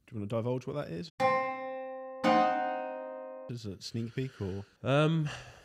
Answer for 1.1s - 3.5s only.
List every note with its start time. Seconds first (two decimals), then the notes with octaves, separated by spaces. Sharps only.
1.20 C4
2.24 C4 D#4 F#5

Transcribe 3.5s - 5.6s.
Is it a sneak peek or Um,